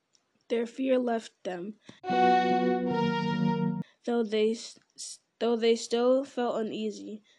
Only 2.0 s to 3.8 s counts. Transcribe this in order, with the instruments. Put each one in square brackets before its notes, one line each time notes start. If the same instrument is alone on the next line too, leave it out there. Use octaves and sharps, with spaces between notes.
[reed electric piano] F#3 B3 F4 B4 [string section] F#4
[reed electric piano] F#3 B3 F4 B4
[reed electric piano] D#3 F#3 A#3 [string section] A#4
[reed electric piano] D#3 F#3 A#3